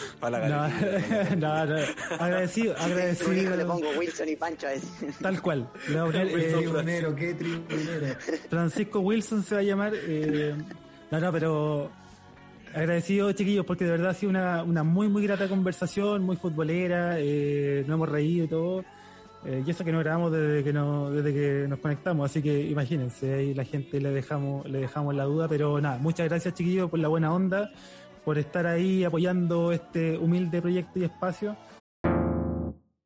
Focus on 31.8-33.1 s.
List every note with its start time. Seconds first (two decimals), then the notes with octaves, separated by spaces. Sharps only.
32.04 E2 A2 D3 F3